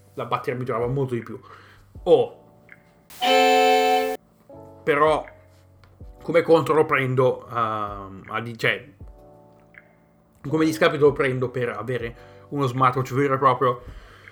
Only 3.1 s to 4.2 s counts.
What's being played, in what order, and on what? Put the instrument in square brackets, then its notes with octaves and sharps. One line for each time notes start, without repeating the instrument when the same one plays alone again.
[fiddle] C4 A4 [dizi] F#5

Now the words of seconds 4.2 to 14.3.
però come contro lo prendo, uh, cioè come discapito lo prendo per avere uno smartwatch vero e proprio